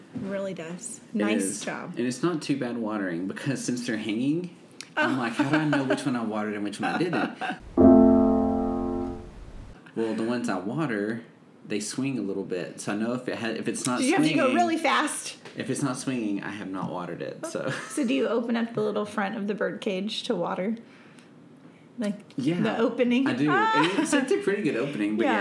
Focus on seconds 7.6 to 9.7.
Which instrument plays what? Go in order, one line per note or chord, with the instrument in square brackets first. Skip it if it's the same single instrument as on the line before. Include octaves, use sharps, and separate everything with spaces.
[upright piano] F2 A3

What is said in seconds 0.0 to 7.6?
It really does. Nice job. And it's not too bad watering because since they're hanging, oh. I'm like, how do I know which one I watered and which one I didn't?